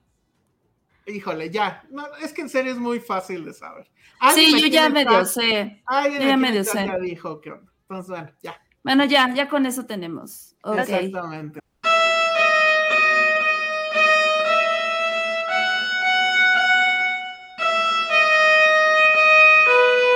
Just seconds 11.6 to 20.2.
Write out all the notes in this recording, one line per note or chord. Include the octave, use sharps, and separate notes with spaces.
E5
D#5
D#5
D#5
D#5
E5
F#5
F#5
F#5
E5
D#5
D#5
B4